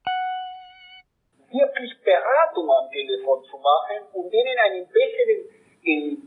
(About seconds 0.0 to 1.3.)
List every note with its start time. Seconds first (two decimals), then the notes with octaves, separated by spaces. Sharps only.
0.07 F#5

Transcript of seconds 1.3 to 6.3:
wirklich Beratung am Telefon zu machen, um denen einen besseren